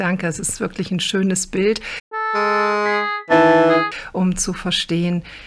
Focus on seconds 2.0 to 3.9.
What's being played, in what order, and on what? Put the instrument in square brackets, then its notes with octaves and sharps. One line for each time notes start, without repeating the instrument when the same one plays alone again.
[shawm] A4
[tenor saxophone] G#3
[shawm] G#4 [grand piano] B6
[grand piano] D#3 E4 B4 [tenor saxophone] E3 [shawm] A5
[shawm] G#4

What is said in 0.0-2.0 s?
Danke. Es ist wirklich ein schönes Bild,